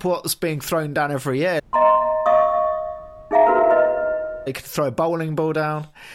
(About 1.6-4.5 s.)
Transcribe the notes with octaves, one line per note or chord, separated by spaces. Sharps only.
D#5 A#5 C6
D#5 F5 C#6 D#6
D#4 G#4 E5 F5 A#5
E4 F#4 A#4 B4
B4 D#5